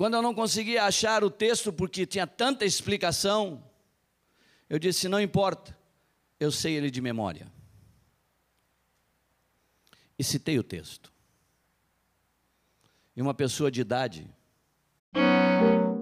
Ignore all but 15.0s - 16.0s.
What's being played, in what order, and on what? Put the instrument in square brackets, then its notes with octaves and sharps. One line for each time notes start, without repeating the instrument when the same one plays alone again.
[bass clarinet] F#3 [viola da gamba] B3 C#4 [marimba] D#4 C5
[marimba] A3 G4 A#4